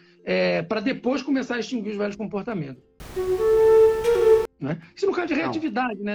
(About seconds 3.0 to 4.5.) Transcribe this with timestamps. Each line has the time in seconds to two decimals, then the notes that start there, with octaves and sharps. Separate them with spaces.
3.16 F#4
3.38 A4
4.04 A#4
4.15 F#4
4.21 A4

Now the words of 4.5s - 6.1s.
Né? Isso no caso de reatividade, né?